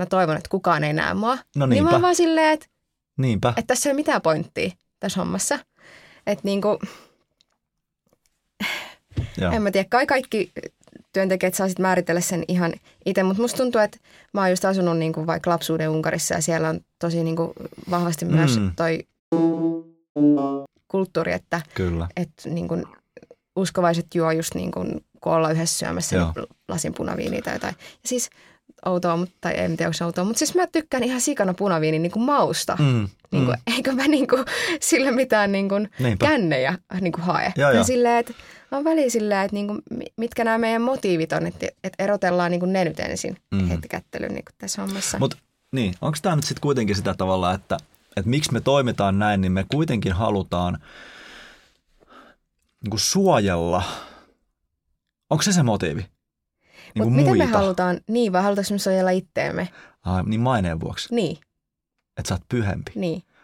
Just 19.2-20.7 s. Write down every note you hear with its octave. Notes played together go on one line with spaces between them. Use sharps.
E3
E3
D3
C#3